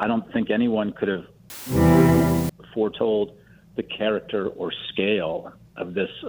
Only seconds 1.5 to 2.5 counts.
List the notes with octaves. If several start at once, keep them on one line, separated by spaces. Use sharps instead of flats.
E2 C3 E3 G3